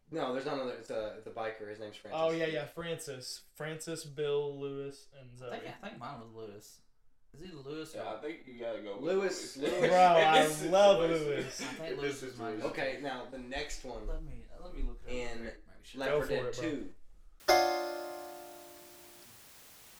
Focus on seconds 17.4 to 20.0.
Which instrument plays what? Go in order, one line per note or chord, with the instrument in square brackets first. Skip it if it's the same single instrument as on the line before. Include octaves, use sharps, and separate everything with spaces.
[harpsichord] D4 F4 C#5 D#5 F#5 C6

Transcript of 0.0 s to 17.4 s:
No, there's not another. It's a, it's a biker. His name's Francis. Oh yeah, yeah, Francis, Francis, Bill, Louis, and I Zoe. think, I think mine was Louis. Is he Louis? Yeah, I think you gotta go with Louis- Louis. Louis. Bro, I love situation. Louis. I think Louis this is mine. situation. Okay, now the next one, Let me let me look it up. In Make sure. Left 4 for Dead it, 2.